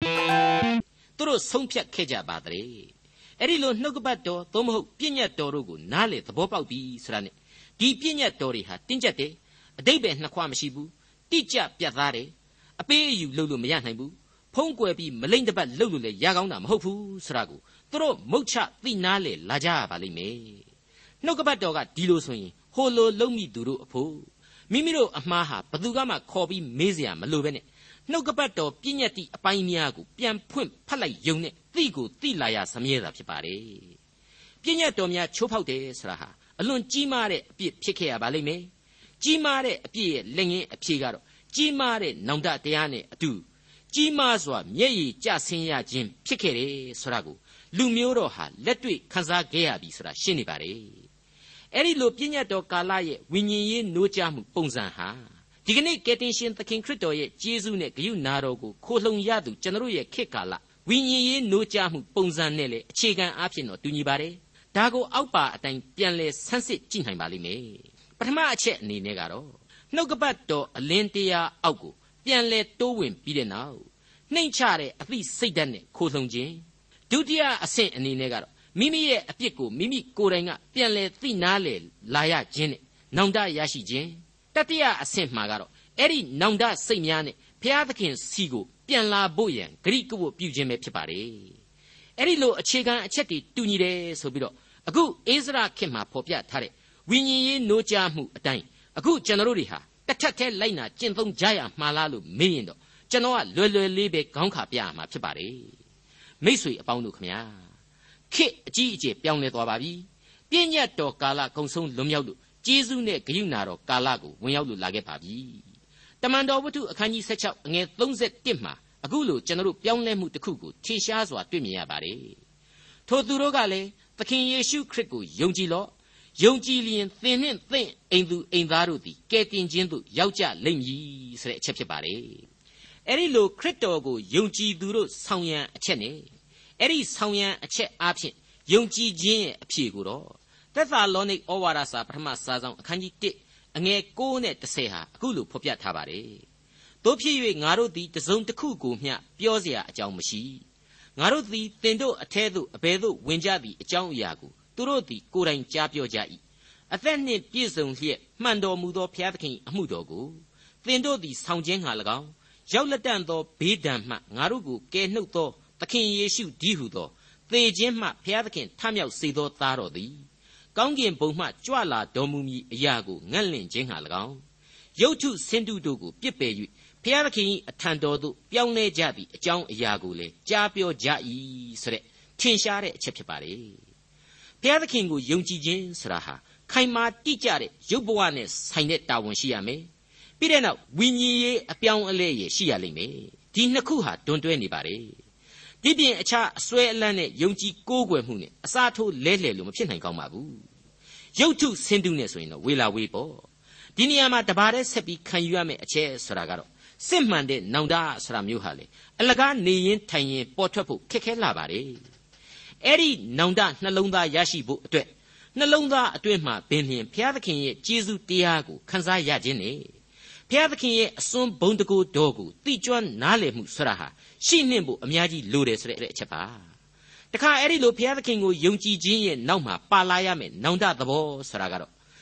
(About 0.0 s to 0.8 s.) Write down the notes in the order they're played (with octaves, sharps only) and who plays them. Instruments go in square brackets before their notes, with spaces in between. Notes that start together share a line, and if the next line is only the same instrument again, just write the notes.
[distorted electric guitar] E4 B4
[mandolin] C5 E5 A5
F4 G5
[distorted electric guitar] A#3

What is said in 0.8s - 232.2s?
သူတို့ဆုံးဖြတ်ခဲ့ကြပါတဲ့အဲ့ဒီလိုနှုတ်ကပတ်တော်သို့မဟုတ်ပြည့်ညတ်တော်တို့ကိုနားလေသဘောပေါက်ပြီဆိုတာနဲ့ဒီပြည့်ညတ်တော်တွေဟာတင်းကျပ်တယ်အတိတ်ပဲနှစ်ခွမရှိဘူးတိကျပြတ်သားတယ်အပေးအယူလုပ်လို့မရနိုင်ဘူးဖုံးကွယ်ပြီးမလိမ့်တပတ်လှုပ်လို့လည်းရကောင်းတာမဟုတ်ဘူးဆိုတာကိုသူတို့မုတ်ချသိနာလေလာကြရပါလိမ့်မယ်နှုတ်ကပတ်တော်ကဒီလိုဆိုရင်ဟိုလိုလုံးမိသူတို့အဖို့မိမိတို့အမှားဟာဘသူကမှခေါ်ပြီးမေးစရာမလိုပဲနဲ့နှုတ်ကပတ်တော်ပြည့်ညက်သည့်အပိုင်းများကိုပြန်ဖွင့်ဖတ်လိုက်ယုံနဲ့သိကိုသိလာရစမြဲတာဖြစ်ပါလေပြည့်ညက်တော်များချိုးဖောက်တယ်ဆိုတာဟာအလွန်ကြီးမားတဲ့အပြစ်ဖြစ်ခဲ့ရပါလိမ့်မယ်ကြီးမားတဲ့အပြစ်ရဲ့လက်ငင်းအဖြေကတော့ကြီးမားတဲ့နောင်တတရားနဲ့အတူကြီးမားစွာမျက်ရည်ကျဆင်းရခြင်းဖြစ်ခဲ့တယ်ဆိုတာကိုလူမျိုးတော်ဟာလက်တွေ့ခံစားခဲ့ရပြီဆိုတာရှင်းနေပါတယ်အဲ့ဒီလိုပြည့်ညတ်တော်ကာလရဲ့ဝိညာဉ်ရေးနိုးကြားမှုပုံစံဟာဒီကနေ့ကယ်တင်ရှင်သခင်ခရစ်တော်ရဲ့ကျေးဇူးနဲ့ဂရုဏာတော်ကိုခိုလှုံရသူကျွန်တော်ရဲ့ခေတ်ကာလဝိညာဉ်ရေးနိုးကြားမှုပုံစံနဲ့လေအခြေခံအားဖြင့်တော့တူညီပါတယ်ဒါကိုအောက်ပါအတိုင်းပြန်လဲဆန်းစစ်ကြည့်နိုင်ပါလိမ့်မယ်ပထမအချက်အနေနဲ့ကတော့နှုတ်ကပတ်တော်အလင်းတရားအောက်ကိုပြန်လဲတိုးဝင်ပြီးတဲ့နောက်နှိမ့်ချတဲ့အသည့်စိတ်ဓာတ်နဲ့ခိုလှုံခြင်းဒုတိယအဆင့်အနေနဲ့ကတော့ မိမိရဲ့အပြစ်ကိုမိမိကိုယ်တိုင်ကပြန်လဲသိနာလေလာရခြင်းနဲ့နောင်တရရှိခြင်းတတိယအဆင့်မှာကတော့အဲ့ဒီနောင်တစိတ်များနဲ့ဘုရားသခင်စီကိုပြန်လာဖို့ရန်ဂရိကဝတ်ပြုခြင်းပဲဖြစ်ပါတယ်အဲ့ဒီလိုအခြေခံအချက်တွေတူညီတယ်ဆိုပြီးတော့အခုအိစရာခေတ်မှာဖော်ပြထားတဲ့ဝိညာဉ်ရေးနိုးကြားမှုအတိုင်းအခုကျွန်တော်တို့တွေဟာတစ်ထက်ထဲလိုက်နာကျင့်သုံးကြရမှာလားလို့မေးရင်တော့ကျွန်တော်ကလွယ်လွယ်လေးပဲခေါင်းခါပြရမှာဖြစ်ပါတယ်မိษွေအပေါင်းတို့ခမညာခေအကြီးအကျယ်ပြောင်းလဲသွားပါပြီပြည့်ညတ်တော်ကာလကုံဆုံးလွန်မြောက်လို့ကျေးဇူးနဲ့ဂရုဏာတော်ကာလကိုဝင်ရောက်လို့လာခဲ့ပါပြီ တမန်တော်ဝတ္ထုအခန်းကြီး16အငယ်31မှာ အခုလိုကျွန်တော်တို့ပြောင်းလဲမှုတစ်ခုကိုထင်ရှားစွာတွေ့မြင်ရပါတယ်ထိုသူတို့ကလည်းသခင်ယေရှုခရစ်ကိုယုံကြည်လော့ယုံကြည်လျင်သင်နှင့်သင့်အိမ်သူအိမ်သားတို့သည်ကယ်တင်ခြင်းသို့ရောက်ကြလိမ့်မည်ဆိုတဲ့အချက်ဖြစ်ပါတယ်အဲ့ဒီလိုခရစ်တော်ကိုယုံကြည်သူတို့ဆောင်ရန်အချက်နဲ့အဲ့ဒီဆောင်ရန်အချက်အဖြစ်ယုံကြည်ခြင်းရဲ့အဖြေကိုတော့သက်သာလောနိဩဝါဒစာပထမစာဆောင်အခန်းကြီး 1အငယ်9နဲ့10ဟာအခုလိုဖော်ပြထားပါတယ် တို့ဖြစ်၍ငါတို့သည်တစုံတစ်ခုကိုမျှပြောเสียအကြောင်းမရှိငါတို့သည်တင်တို့အထဲသို့အဘယ်သို့ဝင်ကြသည့်အကြောင်းအရာကိုသူတို့သည်ကိုယ်တိုင်ကြားပြောကြ၏အသက်နှင့်ပြည့်စုံလျက်မှန်တော်မူသောဘုရားသခင်အမှုတော်ကိုသင်တို့သည်ဆောင်ခြင်းငှာ၎င်းရောက်လက်တန့်သောဘေးဒဏ်မှငါတို့ကိုကယ်နှုတ်သောသခင်ယေရှုဒီဟုသောသေခြင်းမှဘုရားသခင်ထမြောက်စေသောသားတော်သည်ကောင်းကင်ဘုံမှကြွလာတော်မူမည်အရာကိုငန့်လင့်ခြင်းဟာ၎င်းရုပ်ထုဆင်းတုတို့ကိုပြစ်ပယ်၍ဘုရားသခင်၏အထံတော်သို့ပြောင်းလဲကြသည့်အကြောင်းအရာကိုလည်းကြားပြောကြ၏ဆိုတဲ့ထင်ရှားတဲ့အချက်ဖြစ်ပါလေဘုရားသခင်ကိုယုံကြည်ခြင်းဆိုတာဟာခိုင်မာတိကျတဲ့ရုပ်ဘဝနဲ့ဆိုင်တဲ့တာဝန်ရှိရမယ်ပြီးတဲ့နောက်ဝိညာဉ်ရေးအပြောင်းအလဲရရှိရလိမ့်မယ်ဒီနှစ်ခုဟာတွန်တွဲနေပါတယ်ဒီပြင်အခြားအစွဲအလန့်နဲ့ယုံကြည်ကိုးကွယ်မှုနဲ့အစားထိုးလဲလှယ်လို့မဖြစ်နိုင်ကောင်းပါဘူးရုပ်ထုဆင်းတုနဲ့ဆိုရင်တော့ဝေလာဝေးပေါ့ဒီနေရာမှာတပါးတည်းဆက်ပြီးခံယူရမယ့်အချက်ဆိုတာကတော့စစ်မှန်တဲ့နောင်တဆိုတာမျိုးဟာလေအလကားနေရင်ထိုင်ရင်ပေါ်ထွက်ဖို့ခက်ခဲလာပါတယ်အဲ့ဒီနောင်တနှလုံးသားရရှိဖို့အတွက်နှလုံးသားအတွင်းမှာပင်လျင်ဘုရားသခင်ရဲ့ကျေးဇူးတရားကိုခန်းစားရခြင်းနဲ့ဘုရားသခင်ရဲ့အစွန်းဘုံတကူတော်ကိုတိကျွမ်းနားလည်မှုဆိုတာဟာရှိနှင့်ဖို့အများကြီးလိုတယ်ဆိုတဲ့အချက်ပါတခါအဲ့ဒီလိုဘုရားသခင်ကိုယုံကြည်ခြင်းရဲ့နောက်မှာပါလာရမယ်နောင်တသဘောဆိုတာကတော့